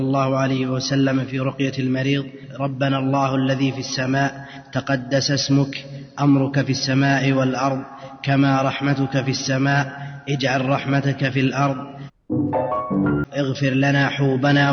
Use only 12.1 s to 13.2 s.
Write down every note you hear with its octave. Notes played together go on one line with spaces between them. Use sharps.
G#2 B2 D3
C5 D#5 F#5 A5
C#6
G1 G2
D2 F6